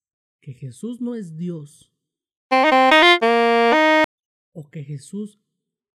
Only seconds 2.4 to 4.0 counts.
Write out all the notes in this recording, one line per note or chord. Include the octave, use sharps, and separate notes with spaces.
C4
D#4
C4
D#4
F4
A#3
D#4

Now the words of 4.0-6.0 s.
o que Jesús